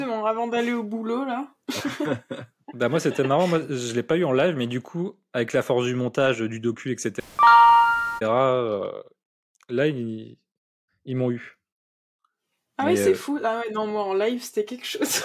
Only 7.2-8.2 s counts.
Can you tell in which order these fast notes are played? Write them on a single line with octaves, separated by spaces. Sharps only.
D6 A#5 F6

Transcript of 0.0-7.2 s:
Exactement, avant d'aller au boulot, là. Bah moi c'était marrant, moi je l'ai pas eu en live, mais du coup avec la force du montage, du docu, etc.